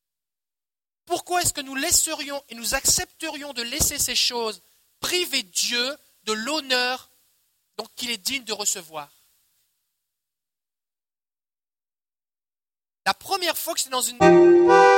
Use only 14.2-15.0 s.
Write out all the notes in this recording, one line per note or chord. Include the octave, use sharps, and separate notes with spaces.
F3 D#4 G4
G4 B4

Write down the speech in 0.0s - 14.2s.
Pourquoi est-ce que nous laisserions et nous accepterions de laisser ces choses priver Dieu de l'honneur qu'il est digne de recevoir? La première fois que j'étais dans